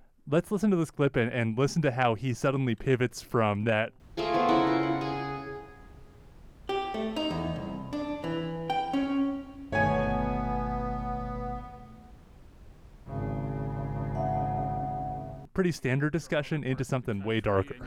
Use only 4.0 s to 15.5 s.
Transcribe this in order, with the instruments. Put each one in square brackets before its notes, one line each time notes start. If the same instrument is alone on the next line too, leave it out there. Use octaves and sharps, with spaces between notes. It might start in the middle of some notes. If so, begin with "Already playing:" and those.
[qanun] A3 A#3 F4 G#4
F3 B3
C#3 E4 A#4 F#5
F4
F#5
G#4
[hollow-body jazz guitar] G4
A3
D#4
E2
C2
D4
E3
G5
C#4
[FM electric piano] G1 [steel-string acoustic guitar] B2 D#3 A3 [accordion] B3 [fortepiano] C#5 G#5
[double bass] G#1 C#3
[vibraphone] E5 F#5